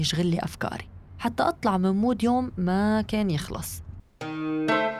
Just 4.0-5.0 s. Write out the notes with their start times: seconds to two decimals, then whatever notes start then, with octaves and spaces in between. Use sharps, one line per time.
4.21 D#3
4.68 A3 C5 E5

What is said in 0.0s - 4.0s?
يشغل لي أفكاري. حتى أطلع من مود يوم ما كان يخلص.